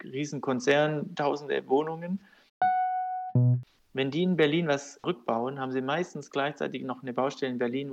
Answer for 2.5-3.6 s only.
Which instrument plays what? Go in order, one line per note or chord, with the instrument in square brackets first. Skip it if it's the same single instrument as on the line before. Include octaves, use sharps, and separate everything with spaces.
[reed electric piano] F#5
B2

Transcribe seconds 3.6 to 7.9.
Wenn die in Berlin was rückbauen, haben sie meistens gleichzeitig noch eine Baustelle in Berlin,